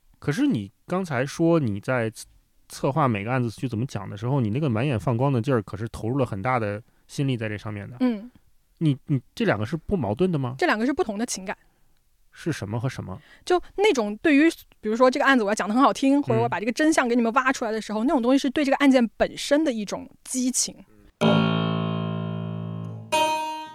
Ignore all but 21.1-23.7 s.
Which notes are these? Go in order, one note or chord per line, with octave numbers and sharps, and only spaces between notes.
A1
D#4